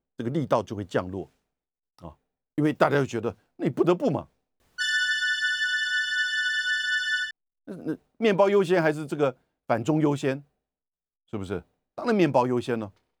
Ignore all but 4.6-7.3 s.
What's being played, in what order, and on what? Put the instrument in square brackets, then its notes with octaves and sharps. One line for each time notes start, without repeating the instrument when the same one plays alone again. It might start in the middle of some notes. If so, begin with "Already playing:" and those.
[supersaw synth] F#6 A6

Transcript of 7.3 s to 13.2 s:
那那面包优先还是这个反中优先，是不是？当然面包优先了，